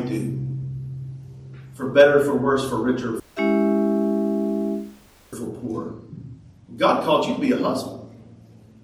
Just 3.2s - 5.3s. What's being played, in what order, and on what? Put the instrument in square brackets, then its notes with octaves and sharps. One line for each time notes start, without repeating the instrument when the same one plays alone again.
[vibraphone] G#3 C#4 E4 G4 E5